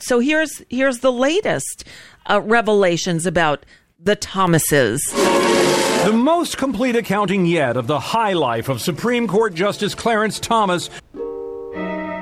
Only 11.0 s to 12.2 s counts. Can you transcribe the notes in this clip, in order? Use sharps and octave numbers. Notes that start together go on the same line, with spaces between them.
D4 G4 A#4
F#3 D#4 E5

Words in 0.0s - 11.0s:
So here's here's the latest uh, revelations about the Thomases. The most complete accounting yet of the high life of Supreme Court Justice Clarence Thomas